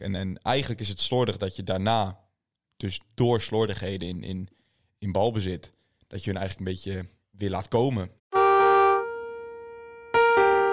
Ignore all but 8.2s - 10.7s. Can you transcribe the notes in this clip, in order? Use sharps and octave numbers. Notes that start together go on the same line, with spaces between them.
G4 A#4
A#4
A#4
G4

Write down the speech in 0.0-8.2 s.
En, en eigenlijk is het slordig dat je daarna, dus door slordigheden in, in, in balbezit, dat je hun eigenlijk een beetje weer laat komen.